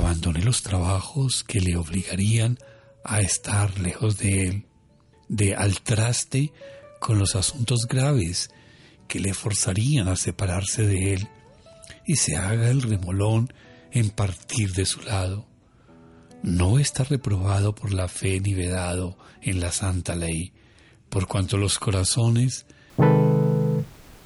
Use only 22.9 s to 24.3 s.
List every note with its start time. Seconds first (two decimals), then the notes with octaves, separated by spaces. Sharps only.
22.98 C3 D#3 G#3 A4 B4